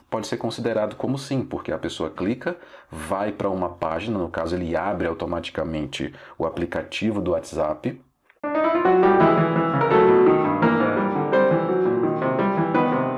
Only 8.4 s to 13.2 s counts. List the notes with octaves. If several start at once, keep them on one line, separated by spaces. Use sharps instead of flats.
D4
D#4
E4
F4
F#3 F#4
A2 G3 G4
E3 G#3 E4
E3
E3
C#3
A#4
F#3 A3 A4
B2
D#3
G2
E3 A#3 A#4
G#2
G3
D3
G3 C4 C5
E3
F#3
A#2
D#3
C3
G3
E3
D#3 B3 B4
C3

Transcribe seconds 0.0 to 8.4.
Pode ser considerado como sim, porque a pessoa clica, vai para uma página, no caso ele abre automaticamente o aplicativo do WhatsApp